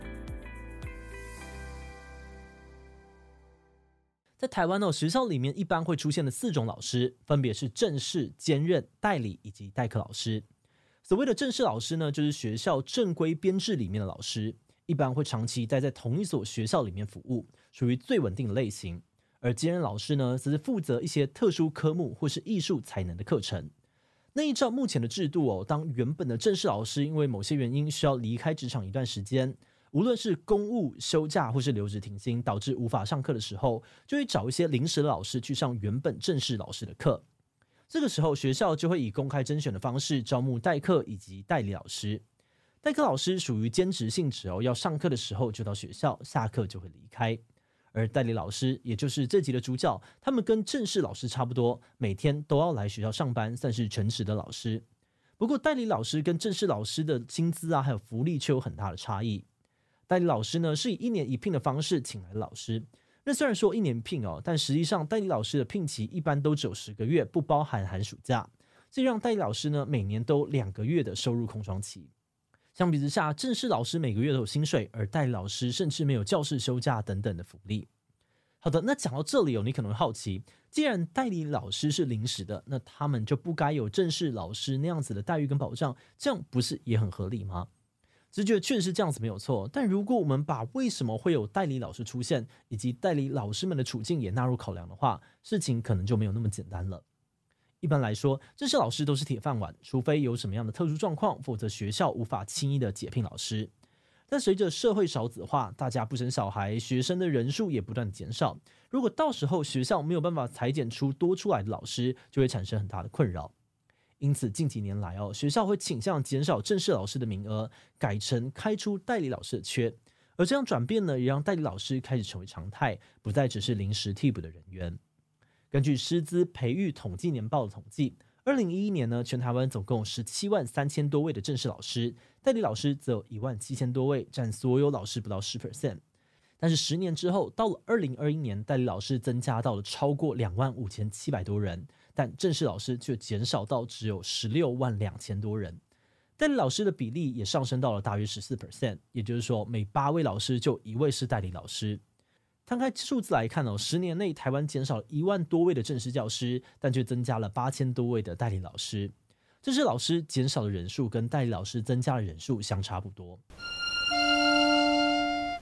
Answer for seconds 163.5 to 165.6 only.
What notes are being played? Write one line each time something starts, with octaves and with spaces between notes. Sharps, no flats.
F6
D4 F5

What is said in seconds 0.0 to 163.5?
在台湾哦，学校里面一般会出现的四种老师，分别是正式、兼任、代理以及代课老师。所谓的正式老师呢，就是学校正规编制里面的老师，一般会长期待在同一所学校里面服务，属于最稳定的类型。而兼任老师呢，则是负责一些特殊科目或是艺术才能的课程。那依照目前的制度哦，当原本的正式老师因为某些原因需要离开职场一段时间，无论是公务休假或是留职停薪，导致无法上课的时候，就会找一些临时的老师去上原本正式老师的课。这个时候，学校就会以公开甄选的方式招募代课以及代理老师。代课老师属于兼职性质哦，要上课的时候就到学校，下课就会离开。而代理老师，也就是这集的主角，他们跟正式老师差不多，每天都要来学校上班，算是全职的老师。不过，代理老师跟正式老师的薪资啊，还有福利却有很大的差异。代理老师呢，是以一年一聘的方式请来的老师。那虽然说一年聘哦，但实际上代理老师的聘期一般都只有十个月，不包含寒暑假，这让代理老师呢每年都两个月的收入空窗期。相比之下，正式老师每个月都有薪水，而代理老师甚至没有教室休假等等的福利。好的，那讲到这里哦，你可能会好奇，既然代理老师是临时的，那他们就不该有正式老师那样子的待遇跟保障，这样不是也很合理吗？直觉确实是这样子没有错，但如果我们把为什么会有代理老师出现，以及代理老师们的处境也纳入考量的话，事情可能就没有那么简单了。一般来说，这些老师都是铁饭碗，除非有什么样的特殊状况，否则学校无法轻易的解聘老师。但随着社会少子化，大家不生小孩，学生的人数也不断减少。如果到时候学校没有办法裁剪出多出来的老师，就会产生很大的困扰。因此，近几年来哦，学校会倾向减少正式老师的名额，改成开出代理老师的缺。而这样转变呢，也让代理老师开始成为常态，不再只是临时替补的人员。根据师资培育统计年报的统计，二零一一年呢，全台湾总共十七万三千多位的正式老师，代理老师则有一万七千多位，占所有老师不到十 percent。但是十年之后，到了二零二一年，代理老师增加到了超过两万五千七百多人，但正式老师却减少到只有十六万两千多人。代理老师的比例也上升到了大约十四 percent，也就是说，每八位老师就一位是代理老师。摊开数字来看哦，十年内台湾减少了一万多位的正式教师，但却增加了八千多位的代理老师。正式老师减少的人数跟代理老师增加的人数相差不多。